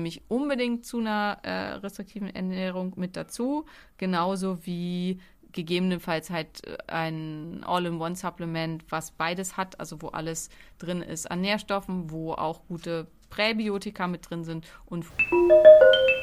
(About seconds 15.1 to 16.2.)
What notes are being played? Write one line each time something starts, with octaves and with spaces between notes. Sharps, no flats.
E7
F4
D#5
D#5
C5
G7
E7